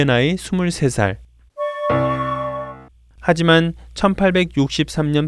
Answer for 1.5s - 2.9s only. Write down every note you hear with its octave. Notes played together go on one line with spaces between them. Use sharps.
D5 C#6
C2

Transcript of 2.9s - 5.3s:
하지만 1863년